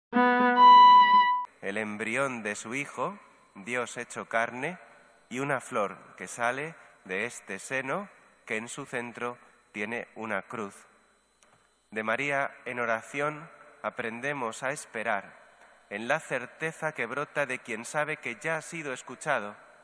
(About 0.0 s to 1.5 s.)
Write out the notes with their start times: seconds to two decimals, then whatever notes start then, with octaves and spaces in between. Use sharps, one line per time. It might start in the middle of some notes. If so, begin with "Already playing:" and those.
0.14 B3
0.58 B5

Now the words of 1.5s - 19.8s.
el embrión de su hijo, Dios hecho carne, y una flor que sale de este seno que en su centro tiene una cruz. De María en oración aprendemos a esperar en la certeza que brota de quien sabe que ya ha sido escuchado.